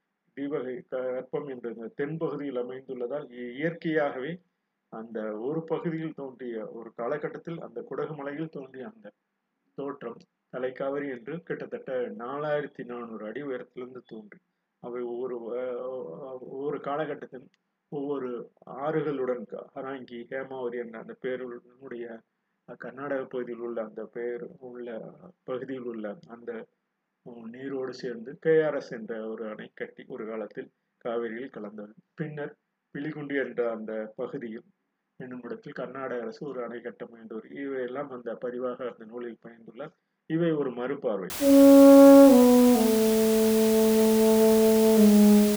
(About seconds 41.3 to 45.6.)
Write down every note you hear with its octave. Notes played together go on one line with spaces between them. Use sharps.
C#4
B3
A3
G#3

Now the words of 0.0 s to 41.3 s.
தீபகை கற்பம் என்ற இந்த தென்பகுதியில் அமைந்துள்ளதால் இயற்கையாகவே அந்த ஒரு பகுதியில் தோன்றிய ஒரு காலகட்டத்தில் அந்த குடகுமலையில் தோன்றிய அந்த தோற்றம் தலைக்காவிரி என்று கிட்டத்தட்ட நாலாயிரத்தி நானூறு அடி உயரத்திலிருந்து தோன்றி அவை ஒவ்வொரு ஒவ்வொரு காலகட்டத்திலும் ஒவ்வொரு ஆறுகளுடன் ஹராங்கி ஹேமாவரி என்ற அந்த பேருடைய கர்நாடக பகுதியில் உள்ள அந்த பெயர் உள்ள பகுதியில் உள்ள அந்த நீரோடு சேர்ந்து கேஆர்எஸ் என்ற ஒரு அணை கட்டி ஒரு காலத்தில் காவிரியில் கலந்தது. பின்னர் பிலிகுண்டி என்ற அந்த பகுதியில் என்னும் இடத்தில் கர்நாடக அரசு ஒரு அணை கட்ட முயன்றவர் இவையெல்லாம் அந்த பதிவாக அந்த நூலில் பயந்துள்ளார் இவை ஒரு மறுபார்வை.